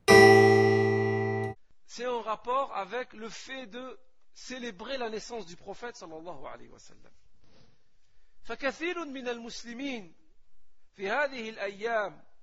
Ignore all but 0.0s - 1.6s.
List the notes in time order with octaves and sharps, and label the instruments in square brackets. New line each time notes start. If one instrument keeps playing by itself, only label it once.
[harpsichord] A2 G4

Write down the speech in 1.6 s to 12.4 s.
c'est en rapport avec le fait de célébrer la naissance du prophète صلى الله عليه وسلم. فكثير من المسلمين في هذه الأيام